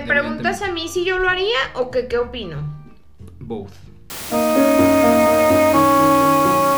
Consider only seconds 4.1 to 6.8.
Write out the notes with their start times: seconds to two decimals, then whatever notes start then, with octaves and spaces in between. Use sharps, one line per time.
4.31 A#3 D#4
4.55 C#4
4.78 F#2
5.03 A#3
5.26 A#3
5.50 F#2
5.73 D#3 C#4
5.98 D#3
6.21 D#3
6.45 F#3